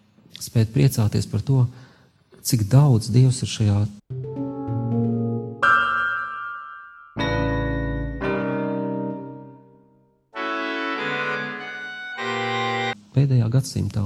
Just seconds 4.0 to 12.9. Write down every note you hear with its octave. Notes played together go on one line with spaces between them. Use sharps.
C3
A4
C#4
A#2
A#3
G#4
D6 E6 F6 G6
A1 A2 C#3 D4 B4 A#6
C3 G3 C#4 D#4 A#4
A3 C#4 E4 F#4 A4
D3 G#3 B3 G#4 D6
F#5
A#2 G4 B4 C5 A#6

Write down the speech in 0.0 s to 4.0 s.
Spēt priecāties par to, cik daudz Dievs ir šajā